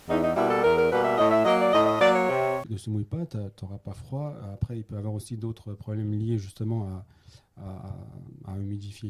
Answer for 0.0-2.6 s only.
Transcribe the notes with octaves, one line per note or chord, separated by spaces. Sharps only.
E2 D#4
D#4
B2 G3 A#3 E4
A4
E2 A#4
A#4
B2 G3 A#3 B4
E5
A2 D#5
E5
F#3 A#3 D#5
D5
A2 D#5
D#5
F#3 A#3 D5
C#5
C3